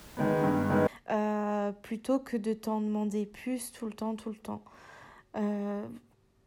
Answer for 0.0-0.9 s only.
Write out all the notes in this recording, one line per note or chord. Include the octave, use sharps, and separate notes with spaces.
D#3 G#3 B3
G2
D#3 G#3 B3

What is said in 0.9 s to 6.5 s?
euh, plutôt que de t'en demander plus tout le temps, tout le temps. Euh,